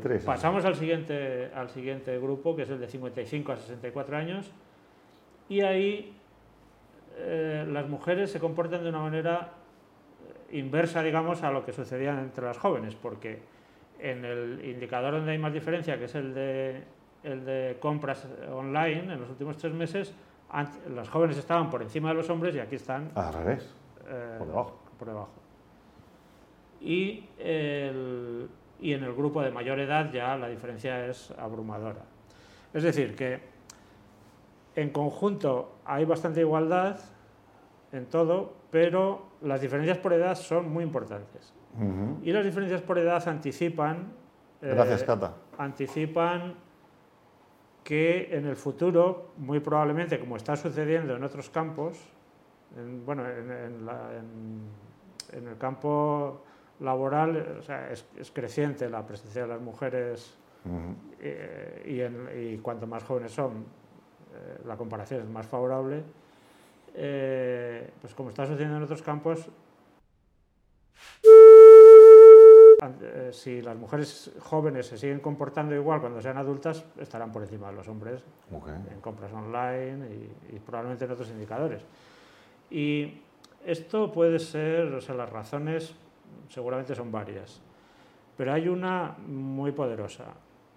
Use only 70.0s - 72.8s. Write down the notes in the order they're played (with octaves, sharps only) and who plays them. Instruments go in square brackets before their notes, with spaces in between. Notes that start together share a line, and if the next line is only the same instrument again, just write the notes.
[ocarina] A4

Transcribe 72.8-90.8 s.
si las mujeres jóvenes se siguen comportando igual cuando sean adultas, estarán por encima de los hombres en compras online y, probablemente en otros indicadores. Y esto puede ser, o sea, las razones seguramente son varias, pero hay una muy poderosa